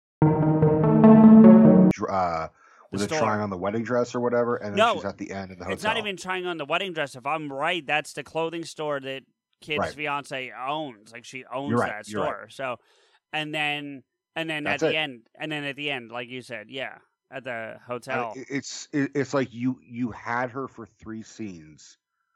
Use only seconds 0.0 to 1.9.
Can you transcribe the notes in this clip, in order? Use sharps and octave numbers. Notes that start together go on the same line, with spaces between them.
D#3
D#3
D#3
A3
A3
A3
F#3
D#3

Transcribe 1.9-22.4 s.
uh The where trying on the wedding dress or whatever, and then No, she's at the end of the hotel. it's not even trying on the wedding dress. If I'm right, that's the clothing store that kid's Right. fiance owns. Like she owns right, that store. So, and then and then That's at it. the end, and then at the end, like you said, yeah, at the hotel. it's it's like you you had her for three scenes.